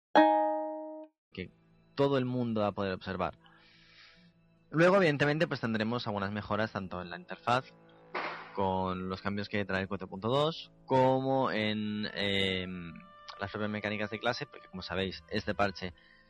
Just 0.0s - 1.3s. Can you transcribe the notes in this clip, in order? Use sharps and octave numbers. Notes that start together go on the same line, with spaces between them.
D#4 G#5